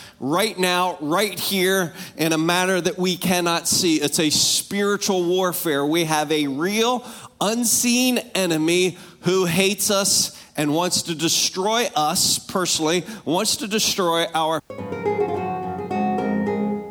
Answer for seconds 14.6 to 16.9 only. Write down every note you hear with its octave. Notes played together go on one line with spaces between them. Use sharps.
C#5
F#2 C#3 F3 B4
A#4
F#2 C#3 F3 G#4
F#4
F4
F#2 C#3 F3 F#4
F#2 C#3 F3
G#4
F2 C#3 G#3 F#4
F2 C#3 G#3 A#4
F2 C#3 G#3 G#4